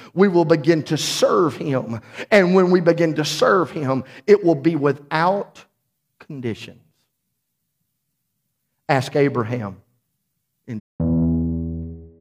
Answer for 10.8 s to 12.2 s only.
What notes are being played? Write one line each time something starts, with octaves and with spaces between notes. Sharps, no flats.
E2